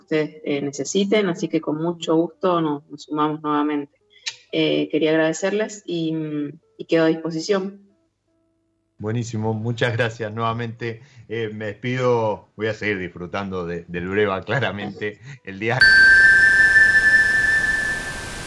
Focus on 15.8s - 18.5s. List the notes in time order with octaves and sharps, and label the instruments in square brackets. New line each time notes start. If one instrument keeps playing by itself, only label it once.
[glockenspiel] G6 [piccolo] A6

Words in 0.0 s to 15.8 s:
ustedes eh, necesiten, así que con mucho gusto nos, sumamos nuevamente. quería agradecerles y quedo a disposición. Buenísimo, muchas gracias nuevamente. Eh, me despido, voy a seguir disfrutando del breva, claramente. El día